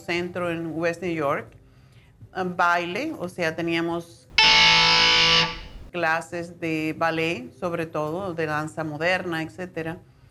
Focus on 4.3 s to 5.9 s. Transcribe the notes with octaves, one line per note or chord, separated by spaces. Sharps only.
E3 A4